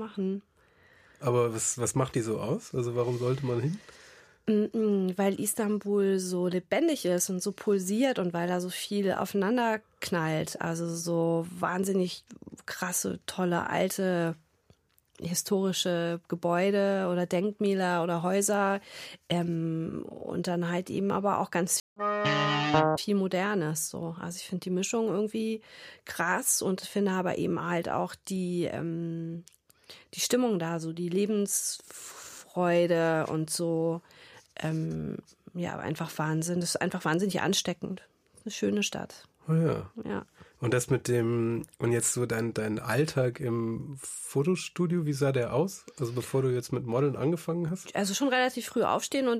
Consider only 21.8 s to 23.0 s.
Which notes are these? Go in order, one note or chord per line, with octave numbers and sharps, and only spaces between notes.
G#3 D#5
D3
D#3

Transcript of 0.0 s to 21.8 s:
machen. Aber was, was macht die so aus? Also warum sollte man hin? Weil Istanbul so lebendig ist und so pulsiert und weil da so viel aufeinander knallt. Also so wahnsinnig krasse, tolle, alte historische Gebäude oder Denkmäler oder Häuser ähm, und dann halt eben aber auch ganz